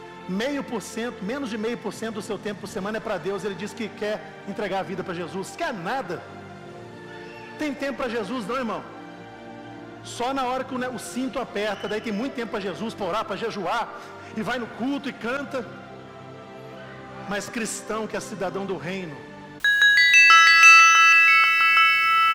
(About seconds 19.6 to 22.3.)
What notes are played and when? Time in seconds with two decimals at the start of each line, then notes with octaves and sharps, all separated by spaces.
19.64 G#6
19.82 G#6
19.97 B6
20.14 E7
20.30 E6
20.47 B6
20.63 E7
20.79 B6
20.95 E6
21.12 E7
21.28 C#7
21.44 E6
21.61 E6
21.77 E6